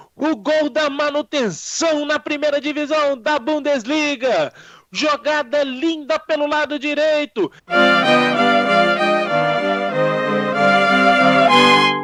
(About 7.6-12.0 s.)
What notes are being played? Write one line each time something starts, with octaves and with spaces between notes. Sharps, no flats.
F3 G#3 C4 D5 F5
D3 F3 B3 D4 D#5 G5
G3 B3 D4 D5 F5
F3 G#3 C4 D5 F5
F3 G#3 D4 D#5 G5
D#3 B3 D4 D5 F5
G3 B3 D4
D#3 G#3 C4 C5 D#5
D3 G#3 C4
D3 G3 C4 D5 F5
G3 C4
D#3 G3 C4
D3 G3 B3 G#5 C6